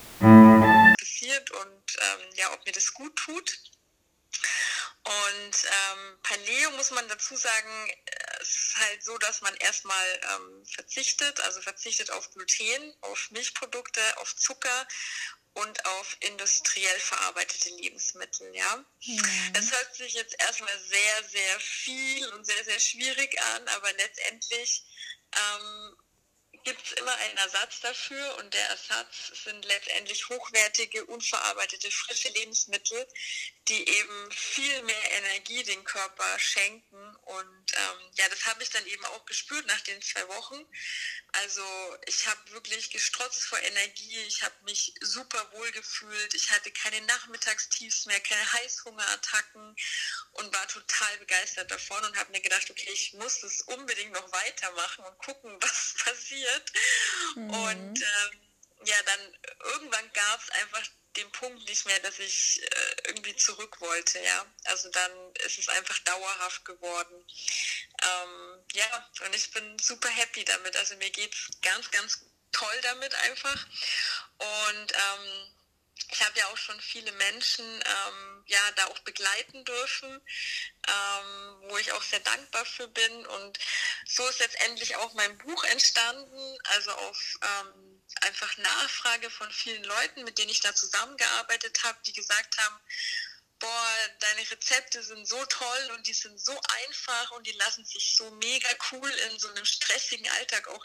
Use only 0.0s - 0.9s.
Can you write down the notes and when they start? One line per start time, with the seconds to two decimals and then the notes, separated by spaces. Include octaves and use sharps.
0.21 A2
0.64 A5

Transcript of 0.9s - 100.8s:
passiert und ähm, ja, ob mir das gut tut. Und ähm, Paleo muss man dazu sagen, es ist halt so, dass man erstmal ähm, verzichtet, also verzichtet auf Gluten, auf Milchprodukte, auf Zucker und auf industriell verarbeitete Lebensmittel, ja. Mhm. Das hört sich jetzt erstmal sehr, sehr viel und sehr, sehr schwierig an, aber letztendlich ähm, gibt es immer einen Ersatz dafür und der Ersatz sind letztendlich hochwertige, unverarbeitete, frische Lebensmittel, die eben viel mehr Energie den Körper schenken. Und ähm, ja, das habe ich dann eben auch gespürt nach den zwei Wochen. Also ich habe wirklich gestrotzt vor Energie, ich habe mich super wohl gefühlt, ich hatte keine Nachmittagstiefs mehr, keine Heißhungerattacken und war total begeistert davon und habe mir gedacht, okay, ich muss das unbedingt noch weitermachen und gucken, was passiert. Mhm. Und ähm, ja, dann irgendwann gab es einfach den Punkt nicht mehr, dass ich äh, irgendwie zurück wollte, ja. Also dann ist es einfach dauerhaft geworden. Ähm, ja, und ich bin super happy damit. Also mir geht es ganz, ganz toll damit einfach. Und ähm, ich habe ja auch schon viele Menschen ähm, ja da auch begleiten dürfen, ähm, wo ich auch sehr dankbar für bin. Und so ist letztendlich auch mein Buch entstanden, also auf ähm, einfach Nachfrage von vielen Leuten, mit denen ich da zusammengearbeitet habe, die gesagt haben, boah, deine Rezepte sind so toll und die sind so einfach und die lassen sich so mega cool in so einem stressigen Alltag auch